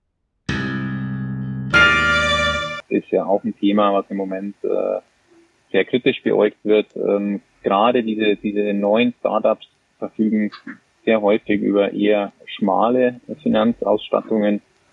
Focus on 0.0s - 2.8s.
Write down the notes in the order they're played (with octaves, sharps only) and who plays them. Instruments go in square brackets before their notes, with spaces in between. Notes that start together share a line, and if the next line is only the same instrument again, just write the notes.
[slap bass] C2 G#2
[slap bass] D#2 G#2 B2 [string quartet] D5 [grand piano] F6 C7 F7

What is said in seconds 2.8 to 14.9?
ist ja auch ein Thema, was im Moment äh, sehr kritisch beäugt wird. Ähm, gerade diese, diese neuen Startups verfügen sehr häufig über eher schmale Finanzausstattungen